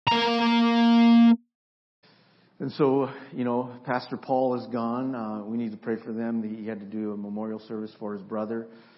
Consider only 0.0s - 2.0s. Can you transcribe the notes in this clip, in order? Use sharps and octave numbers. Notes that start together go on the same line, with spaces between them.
A#3 A#5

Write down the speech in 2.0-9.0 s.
and so, you know, Pastor Paul is gone. Uh, we need to pray for them. He had to do a memorial service for his brother